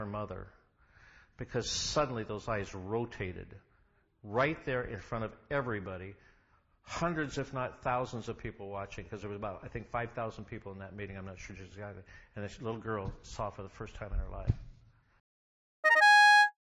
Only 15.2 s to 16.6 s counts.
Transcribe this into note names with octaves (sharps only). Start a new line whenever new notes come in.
D#5
A#5
D#5
G#5